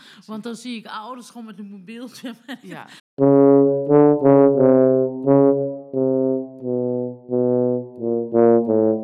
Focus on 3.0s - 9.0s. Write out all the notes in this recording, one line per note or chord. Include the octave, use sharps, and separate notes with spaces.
C#3
D3
C#3
C3
C#3
C3
B2
B2
A#2
A#2
A2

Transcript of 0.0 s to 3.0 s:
Want dan zie ik ouders gewoon met een mobieltje. ja.